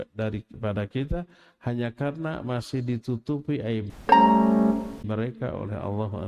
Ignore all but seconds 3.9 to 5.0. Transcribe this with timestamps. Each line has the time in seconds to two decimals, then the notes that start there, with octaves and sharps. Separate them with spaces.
4.09 G3 A3 C#4 C5 A#5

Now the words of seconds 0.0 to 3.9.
daripada kita hanya karena masih ditutupi aib